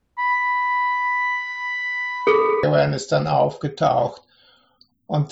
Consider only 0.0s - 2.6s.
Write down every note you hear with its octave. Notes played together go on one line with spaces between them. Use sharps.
B5
G#4 A4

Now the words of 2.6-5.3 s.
Awareness dann aufgetaucht. Und